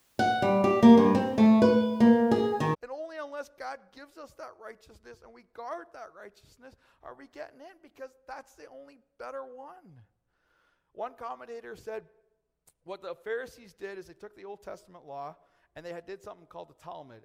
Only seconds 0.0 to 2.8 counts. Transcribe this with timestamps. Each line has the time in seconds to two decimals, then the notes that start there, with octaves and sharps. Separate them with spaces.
0.19 F#5
0.42 G3
0.64 G4
0.83 A#3
0.97 G2
1.15 C4
1.38 A3
1.62 B4
2.00 A#3
2.31 G#4
2.60 D#3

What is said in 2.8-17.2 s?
And only unless God gives us that righteousness and we guard that righteousness are we getting in because that's the only better one. One commentator said what the Pharisees did is they took the Old Testament law and they had, did something called the Talmud.